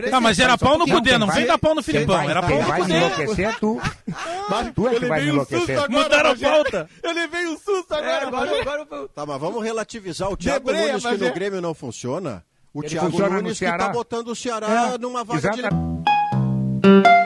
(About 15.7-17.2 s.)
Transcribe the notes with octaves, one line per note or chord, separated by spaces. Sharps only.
E2
G#5
C2
G3
F5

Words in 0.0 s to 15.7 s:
Tá, mas era um pau no. Cudê, não vem dar pau no Filipão. Era pau no vai me Cudê. enlouquecer, tu. Tu é que vai me enlouquecer. Mudaram a pauta. Eu levei um susto É, agora. eu- Tá, mas vamos relativizar o Thiago Nunes, que no é- Grêmio não funciona. O Ele Thiago Nunes que Ceará. tá botando o Ceará É, numa vaga exatamente.